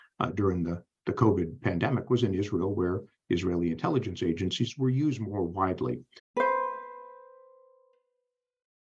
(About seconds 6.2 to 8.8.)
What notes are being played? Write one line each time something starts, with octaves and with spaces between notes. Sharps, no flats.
B4 C5